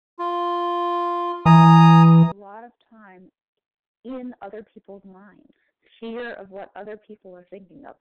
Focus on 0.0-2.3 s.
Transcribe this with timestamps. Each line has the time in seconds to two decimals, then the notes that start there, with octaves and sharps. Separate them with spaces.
0.19 F4
1.46 E3 G#5 A#5 D#6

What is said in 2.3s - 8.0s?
lot of time in other people's minds. Fear of what other people are thinking of